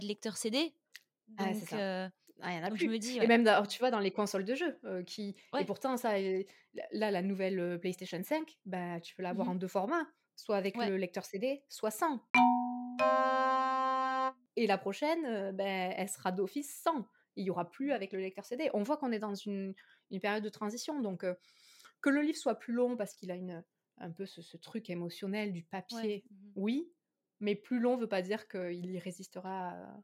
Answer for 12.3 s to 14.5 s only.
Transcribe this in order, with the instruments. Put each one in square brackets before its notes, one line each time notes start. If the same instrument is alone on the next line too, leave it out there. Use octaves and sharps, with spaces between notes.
[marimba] B3 F#5 A#5
[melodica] C4 C5 [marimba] D#5